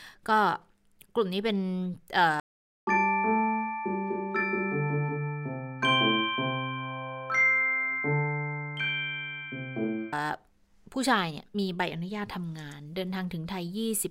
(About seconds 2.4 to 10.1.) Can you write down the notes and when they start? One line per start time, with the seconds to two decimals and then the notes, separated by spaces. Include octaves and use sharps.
2.87 G3 A5 D6 A6 D7
3.24 A3
3.85 G3
4.10 G3
4.34 G3 E6 A6 D7
4.53 G3
4.71 D3
4.90 D3
5.08 D3
5.45 C3
5.82 C3 C6 G6 D7 G7
6.00 A2
6.38 C3
7.30 E6 G6 C7
8.04 D3
8.77 G6 D7 G7
9.52 C3
9.76 A2